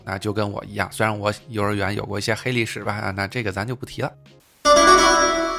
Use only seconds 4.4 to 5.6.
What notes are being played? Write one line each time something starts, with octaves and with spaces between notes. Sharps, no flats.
D4
E4
F#4
E4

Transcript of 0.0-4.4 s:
那就跟我一样，虽然我幼儿园有过一些黑历史吧，那这个咱就不提了。